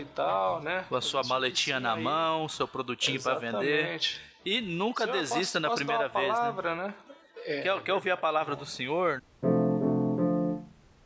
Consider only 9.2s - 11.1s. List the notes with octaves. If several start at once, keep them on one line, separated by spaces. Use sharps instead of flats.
C3 F3 A3 D4 F#4
C3 F3 A3 D4 F#4
D3 F3 A3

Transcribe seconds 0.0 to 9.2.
e tal, né? com a sua maletinha na aí. mão, seu produtinho pra vender. E nunca Se eu desista posso- na posso primeira vez, né? palavra, né? É, Quer, quer ouvir a palavra do senhor?